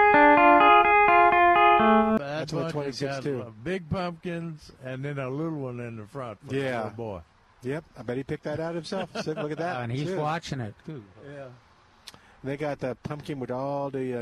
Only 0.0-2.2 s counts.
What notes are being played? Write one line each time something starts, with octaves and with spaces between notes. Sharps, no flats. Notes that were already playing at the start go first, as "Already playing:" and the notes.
Already playing: G#4
D4
F4
G#4
G#4
F4
F4
G#4
A3